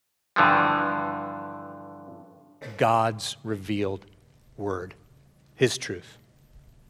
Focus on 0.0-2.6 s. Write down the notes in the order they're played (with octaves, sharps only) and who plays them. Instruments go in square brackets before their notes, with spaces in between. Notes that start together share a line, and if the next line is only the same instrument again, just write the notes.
[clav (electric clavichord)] G2 D3 E3 F3